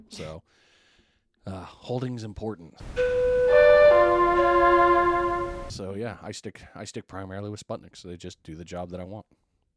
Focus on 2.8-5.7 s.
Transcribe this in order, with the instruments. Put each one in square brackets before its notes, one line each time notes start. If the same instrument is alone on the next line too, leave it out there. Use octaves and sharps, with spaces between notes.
[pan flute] B4
[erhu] D5
F4
[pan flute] C#5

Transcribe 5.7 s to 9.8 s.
So, yeah, I stick I stick primarily with Sputniks. They just do the job that I want.